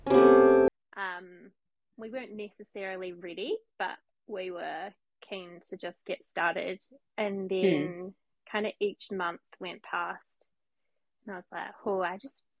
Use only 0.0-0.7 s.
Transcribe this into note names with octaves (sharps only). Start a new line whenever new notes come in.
C3 A3 B3 C#4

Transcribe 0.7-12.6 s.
Um, we weren't necessarily ready, but we were keen to just get started. And then kind of each month went past, and I was like, "Oh, I just,